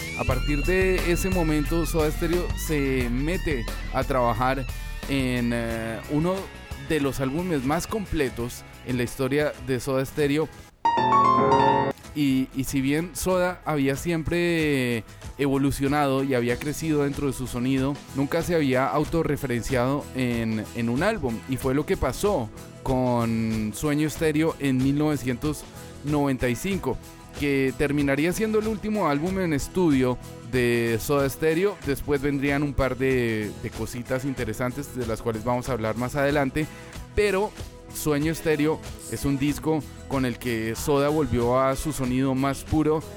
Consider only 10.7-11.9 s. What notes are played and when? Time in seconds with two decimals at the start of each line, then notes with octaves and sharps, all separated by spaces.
10.85 A#5
10.97 E1 A5
11.12 C#6
11.24 C6
11.38 D#2 C#3
11.52 A#5
11.59 A5
11.68 A#5